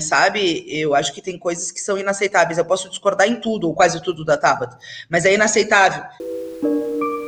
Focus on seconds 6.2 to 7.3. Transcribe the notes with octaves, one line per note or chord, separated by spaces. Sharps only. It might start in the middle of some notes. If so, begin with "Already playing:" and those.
Already playing: E4 G4 B4
D4 A#4 D5
D6 D7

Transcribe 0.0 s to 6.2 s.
sabe? Eu acho que tem coisas que são inaceitáveis. Eu posso discordar em tudo, ou quase tudo da Tabata, mas é inaceitável